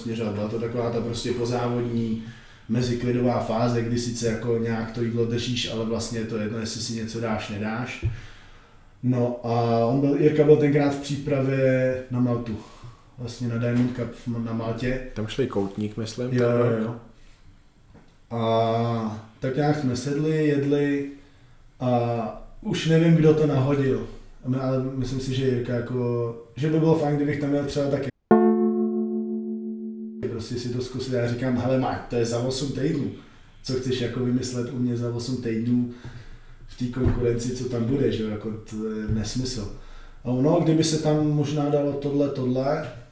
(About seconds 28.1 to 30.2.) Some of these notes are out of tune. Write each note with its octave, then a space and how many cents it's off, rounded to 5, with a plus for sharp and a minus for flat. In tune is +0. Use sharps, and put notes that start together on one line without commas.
A3 +0 F4 +45